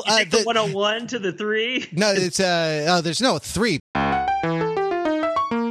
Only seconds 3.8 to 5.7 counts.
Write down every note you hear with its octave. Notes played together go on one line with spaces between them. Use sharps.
C#2
F#5
G5
E3
A4
G4
F4
D#4
E5
C#6
A#3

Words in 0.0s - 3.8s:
uh, the, the 101 to the three. no, it's uh oh, there's no three,